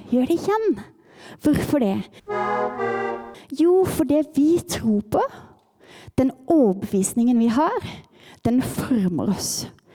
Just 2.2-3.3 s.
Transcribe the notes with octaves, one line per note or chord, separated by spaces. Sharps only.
B2 G#3 B3 G#4
A#2 A#3 G4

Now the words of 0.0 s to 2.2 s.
Gjør det igjen. Hvorfor det?